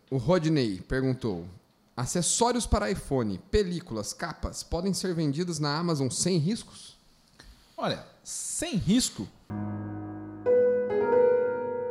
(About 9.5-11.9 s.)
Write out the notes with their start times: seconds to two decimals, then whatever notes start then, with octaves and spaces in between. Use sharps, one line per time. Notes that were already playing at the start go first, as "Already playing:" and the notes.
Already playing: G#1 G#2 E3
10.46 B4
10.90 G#4
11.01 A#4
11.12 B4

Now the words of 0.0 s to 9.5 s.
O Rodney perguntou: Acessórios para iPhone, películas, capas podem ser vendidos na Amazon sem riscos? Olha, sem risco,